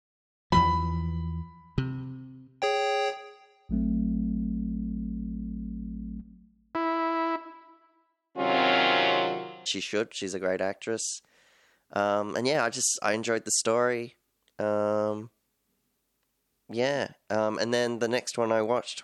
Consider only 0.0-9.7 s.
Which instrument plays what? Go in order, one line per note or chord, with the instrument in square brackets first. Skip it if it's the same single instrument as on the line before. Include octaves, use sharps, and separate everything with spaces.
[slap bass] E2 E3 F3 [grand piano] B5
[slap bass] C3
[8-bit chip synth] G#4 C#5 G5
[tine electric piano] A1 F#3 A3 C4
[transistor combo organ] E4
[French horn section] C3 D#3 F#3 C4 C#4 F4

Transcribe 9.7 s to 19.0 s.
she should. She's a great actress. Um, and yeah, I just I enjoyed the story. Um, yeah. Um, and then the next one I watched